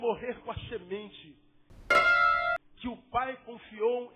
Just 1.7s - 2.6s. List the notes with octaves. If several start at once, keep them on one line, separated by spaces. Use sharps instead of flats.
E5 F5